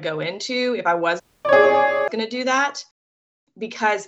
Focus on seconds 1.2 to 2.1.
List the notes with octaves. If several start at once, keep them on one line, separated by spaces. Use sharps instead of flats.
G#4 C#5 D5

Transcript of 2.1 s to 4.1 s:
going to do that? Because